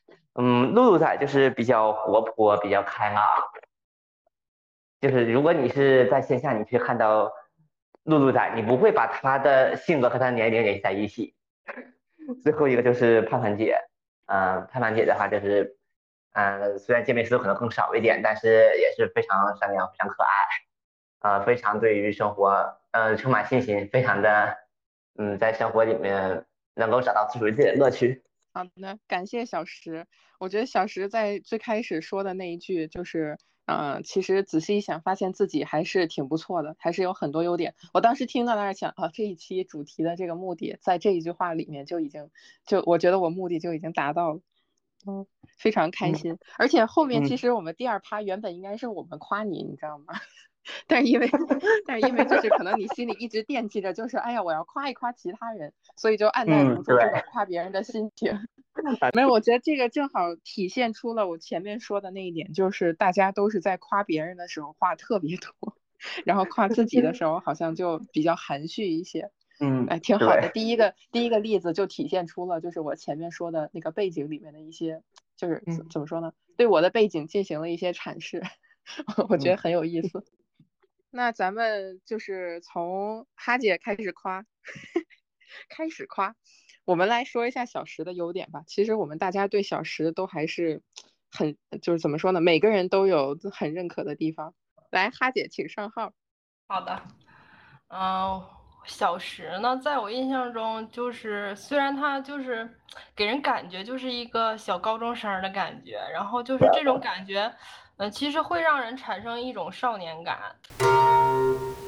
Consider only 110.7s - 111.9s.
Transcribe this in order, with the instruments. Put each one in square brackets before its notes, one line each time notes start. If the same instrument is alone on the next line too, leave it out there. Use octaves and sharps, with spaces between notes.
[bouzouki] C3 A#4